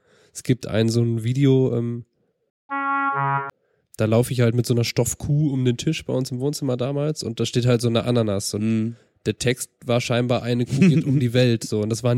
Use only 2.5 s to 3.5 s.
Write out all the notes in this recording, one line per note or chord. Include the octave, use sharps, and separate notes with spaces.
C#4
C#3